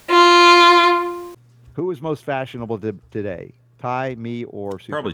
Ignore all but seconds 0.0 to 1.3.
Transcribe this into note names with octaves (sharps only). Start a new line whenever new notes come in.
F4